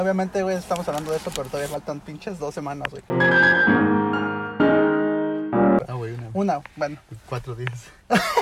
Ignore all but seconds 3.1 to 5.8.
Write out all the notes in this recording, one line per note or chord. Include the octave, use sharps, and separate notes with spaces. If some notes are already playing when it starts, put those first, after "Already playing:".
Already playing: C3 F3 A#3
G#6
G6
G#6
G6
G#2 D#3 A#3
F6
D#3 G#3 D#4 F6
A#2 G3 A#3 C#4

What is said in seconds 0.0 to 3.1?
Obviamente, güey, estamos hablando de esto, pero todavía faltan pinches dos semanas, güey.